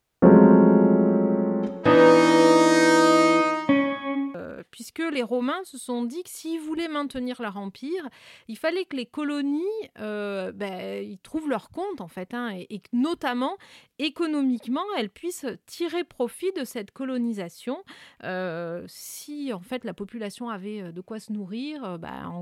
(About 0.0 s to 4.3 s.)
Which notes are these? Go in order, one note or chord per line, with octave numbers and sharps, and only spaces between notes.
F3 F#3 G#3 A3 C4 C#4
E3 B3 D4 D#4
C#4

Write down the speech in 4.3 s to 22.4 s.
puisque les Romains se sont dit que s'ils voulaient maintenir leur empire, il fallait que les colonies ben, ils trouvent leur compte, en fait, hein, et, et notamment économiquement, elles puissent tirer profit de cette colonisation. Euh, si en fait la population avait euh, de quoi se nourrir, euh, bah, en